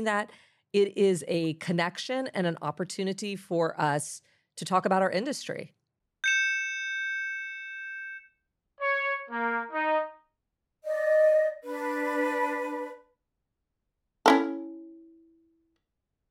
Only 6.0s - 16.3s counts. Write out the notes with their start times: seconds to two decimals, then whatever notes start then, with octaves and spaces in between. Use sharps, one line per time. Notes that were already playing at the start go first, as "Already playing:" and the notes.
6.24 G6 C#7 E7
8.80 C#5
9.29 A#3
9.71 D#4
10.85 D5 D#5
11.65 D4 B4
14.26 C#4 E4 A4